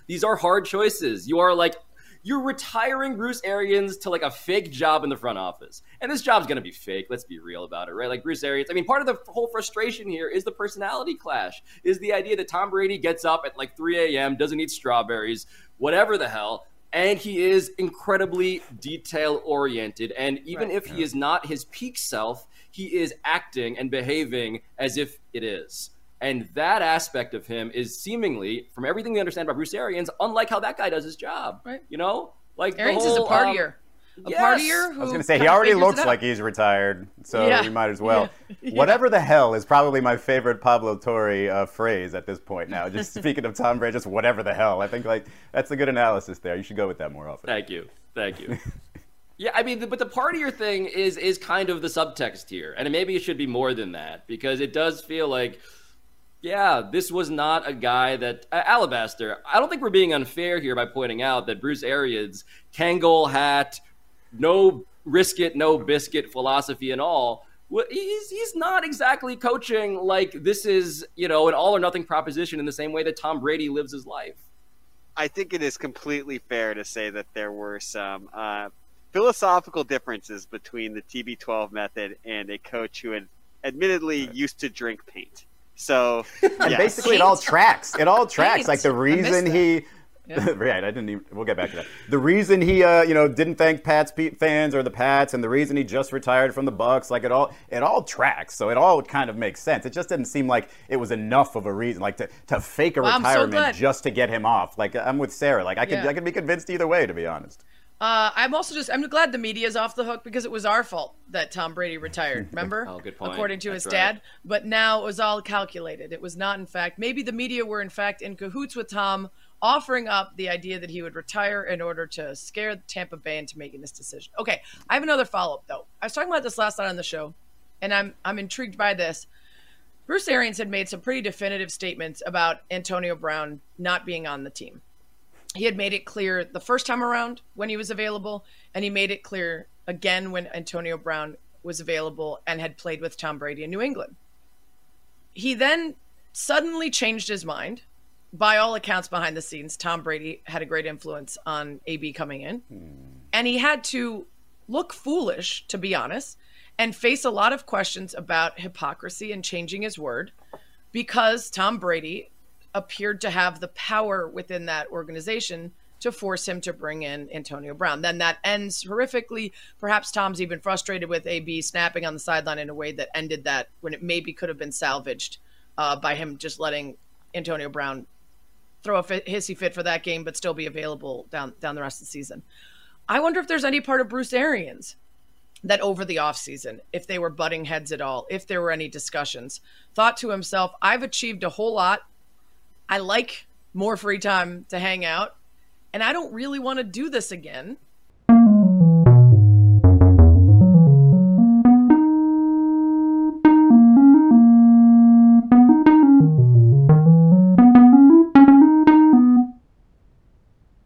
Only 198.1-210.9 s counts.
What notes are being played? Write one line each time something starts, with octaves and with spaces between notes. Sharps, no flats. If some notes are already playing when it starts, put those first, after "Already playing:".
A#3
G#3
F#3
E3
B2
G#2
F#2
F#2
E2
F#2
G#2
F#3
E3
C#3
F#3
A#3
B3
D#4
D#4
A#3
C#4
D#4
A#3
B3
D#4
D#4
C#4
D#3
B2
A#2
C#3
D#3
E3
F#3
B3
B3
C#4
E4
C#4
C#4
D#4
D#4
B3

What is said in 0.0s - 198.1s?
These are hard choices. You are like you're retiring Bruce Arians to like a fake job in the front office. And this job's going to be fake. Let's be real about it, right? Like Bruce Arians. I mean, part of the whole frustration here is the personality clash, is the idea that Tom Brady gets up at like 3 a.m., doesn't eat strawberries, whatever the hell, and he is incredibly detail oriented. And even right, if yeah. he is not his peak self, he is acting and behaving as if it is. And that aspect of him is seemingly, from everything we understand about Bruce Arians, unlike how that guy does his job. Right. You know, like Arians whole, is a partier. Um, a yes. partier. I was going to say he already looks like he's retired, so yeah. we might as well. Yeah. Whatever the hell is probably my favorite Pablo Torre uh, phrase at this point now. Just speaking of Tom Brady, just whatever the hell. I think like that's a good analysis there. You should go with that more often. Thank you. Thank you. Yeah, I mean, but the partier thing is is kind of the subtext here, and maybe it should be more than that because it does feel like yeah, this was not a guy that uh, Alabaster. I don't think we're being unfair here by pointing out that Bruce Arians, Kangol hat, no risk it, no biscuit philosophy and all. He's he's not exactly coaching like this is you know an all or nothing proposition in the same way that Tom Brady lives his life. I think it is completely fair to say that there were some uh, philosophical differences between the TB12 method and a coach who had admittedly used to drink paint. So yes. basically, it all tracks. It all tracks. Like the reason he. Yeah. right, I didn't. Even, we'll get back to that. The reason he, uh, you know, didn't thank Pats fans or the Pats, and the reason he just retired from the Bucs, like it all, it all tracks. So it all kind of makes sense. It just didn't seem like it was enough of a reason, like to, to fake a well, retirement so just to get him off. Like I'm with Sarah. Like I could, yeah. I could be convinced either way, to be honest. Uh, I'm also just I'm glad the media is off the hook because it was our fault that Tom Brady retired. Remember? oh, good point. According to That's his dad, but now it was all calculated. It was not, in fact. Maybe the media were in fact in cahoots with Tom, offering up the idea that he would retire in order to scare Tampa Bay into making this decision. Okay, I have another follow up though. I was talking about this last night on the show, and I'm I'm intrigued by this. Bruce Arians had made some pretty definitive statements about Antonio Brown not being on the team. he had made it clear the first time around when he was available, and he made it clear again when Antonio Brown was available and had played with Tom Brady in New England. He then suddenly changed his mind. By all accounts, behind the scenes, Tom Brady had a great influence on AB coming in. Hmm. And he had to look foolish, to be honest, and face a lot of questions about hypocrisy and changing his word because Tom Brady appeared to have the power within that organization to force him to bring in Antonio Brown. Then that ends horrifically. Perhaps Tom's even frustrated with AB snapping on the sideline in a way that ended that when it maybe could have been salvaged uh, by him just letting Antonio Brown throw a hissy fit for that game, but still be available down down the rest of the season. I wonder if there's any part of Bruce Arians that over the offseason, if they were butting heads at all, if there were any discussions, thought to himself, I've achieved a whole lot. I like more free time to hang out. And I don't really want to do this again